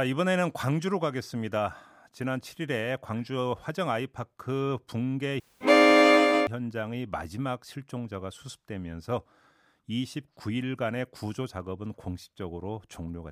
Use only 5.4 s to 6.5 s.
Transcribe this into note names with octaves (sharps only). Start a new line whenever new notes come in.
C4 D#4 G#4 D5 F5